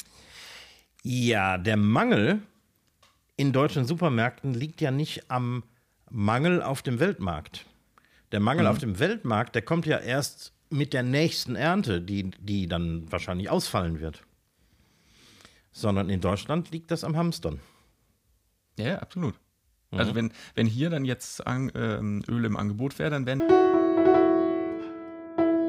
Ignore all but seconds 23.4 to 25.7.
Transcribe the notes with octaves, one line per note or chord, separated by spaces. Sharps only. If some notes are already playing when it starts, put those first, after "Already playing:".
Already playing: E4
F#4
E4
E4
F#4
E4
E4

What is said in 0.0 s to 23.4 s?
Ja, der Mangel in deutschen Supermärkten liegt ja nicht am Mangel auf dem Weltmarkt. Der Mangel auf dem Weltmarkt, der kommt ja erst mit der nächsten Ernte, die, die dann wahrscheinlich ausfallen wird. Sondern in Deutschland liegt das am Hamstern. Ja, ja, absolut. Also wenn, wenn hier dann jetzt an, ähm, Öl im Angebot wäre, dann wären